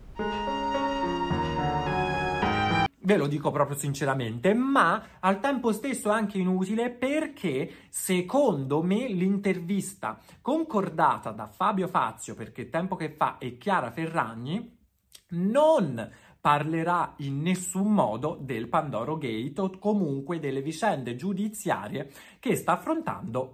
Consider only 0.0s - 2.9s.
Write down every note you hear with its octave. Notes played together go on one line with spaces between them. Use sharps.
G#3 A#5
C#4
C#4
F3
D#2
D3
F#3 G#5
F#3
G#2 G5
E3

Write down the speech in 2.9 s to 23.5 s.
Ve lo dico proprio sinceramente, ma al tempo stesso anche inutile perché secondo me l'intervista concordata da Fabio Fazio, perché tempo che fa, e Chiara Ferragni, non parlerà in nessun modo del Pandoro Gate o comunque delle vicende giudiziarie che sta affrontando